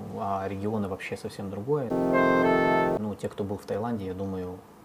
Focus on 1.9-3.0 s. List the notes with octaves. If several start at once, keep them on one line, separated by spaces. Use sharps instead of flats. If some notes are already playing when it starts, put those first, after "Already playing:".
Already playing: F2 C3 D#3 A3
C5
A4